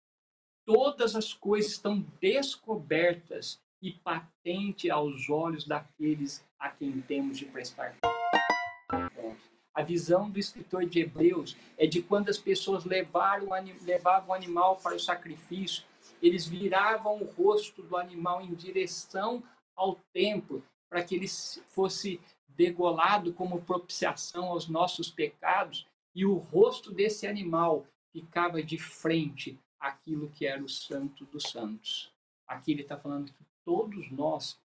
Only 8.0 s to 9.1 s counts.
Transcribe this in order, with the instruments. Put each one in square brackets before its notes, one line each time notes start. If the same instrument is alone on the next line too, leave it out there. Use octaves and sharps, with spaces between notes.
[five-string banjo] A#4 [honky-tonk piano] F5 C6
[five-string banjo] G5 A#5
B5
[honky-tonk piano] F2 E6